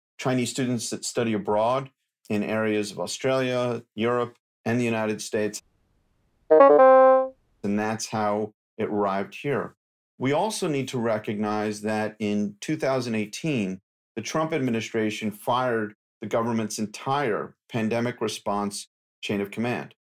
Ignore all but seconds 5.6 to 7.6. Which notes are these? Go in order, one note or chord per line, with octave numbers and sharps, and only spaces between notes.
D#3
C#4
D3
C4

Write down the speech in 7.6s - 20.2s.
And that's how it arrived here. We also need to recognize that in 2018, the Trump administration fired the government's entire pandemic response chain of command.